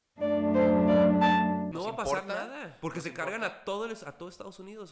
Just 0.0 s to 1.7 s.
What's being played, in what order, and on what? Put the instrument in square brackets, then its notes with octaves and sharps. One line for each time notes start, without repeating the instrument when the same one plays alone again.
[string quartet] F#2 F#3 A3 D4 D5
C5
D5
A5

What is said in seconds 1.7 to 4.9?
no ¿Nos va a pasar importa? nada. Porque ¿Nos se cargan a todo, a todo Estados Unidos.